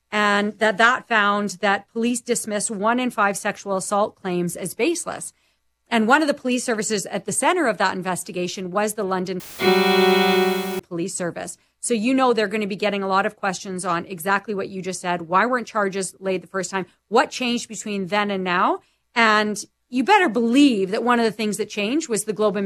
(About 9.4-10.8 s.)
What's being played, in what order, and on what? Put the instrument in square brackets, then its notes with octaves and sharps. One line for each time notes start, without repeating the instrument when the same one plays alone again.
[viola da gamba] F#3 G3 F#4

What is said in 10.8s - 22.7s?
Police Service. So you know they're going to be getting a lot of questions on exactly what you just said. Why weren't charges laid the first time? What changed between then and now? And you better believe that one of the things that changed was the Globe and